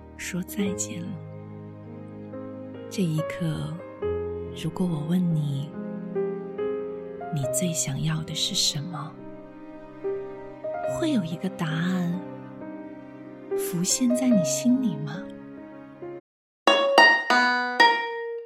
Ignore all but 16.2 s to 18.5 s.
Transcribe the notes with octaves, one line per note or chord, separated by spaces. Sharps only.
C#5
A#5
B3
A#4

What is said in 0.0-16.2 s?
说再见了。这一刻，如果我问你，你最想要的是什么？会有一个答案浮现在你心里吗？